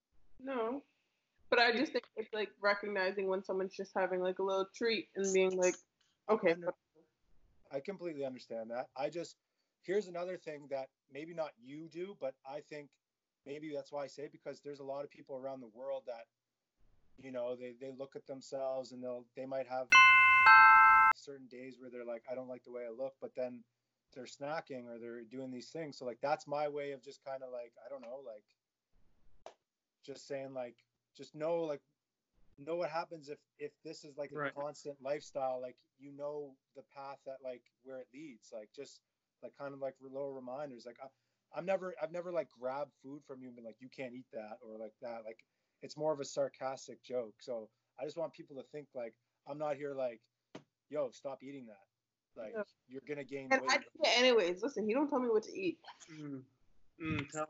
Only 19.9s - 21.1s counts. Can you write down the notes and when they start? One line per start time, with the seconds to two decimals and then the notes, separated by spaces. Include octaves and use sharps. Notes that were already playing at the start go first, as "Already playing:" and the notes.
19.92 C6 F#6 C7 E7
20.46 A5 E6 G6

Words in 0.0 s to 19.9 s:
No. But I just think it's like recognizing when someone's just having like a little treat and being like, okay, I completely understand that. I just here's another thing that maybe not you do, but I think maybe that's why I say it, because there's a lot of people around the world that you know they, they look at themselves and they'll they might have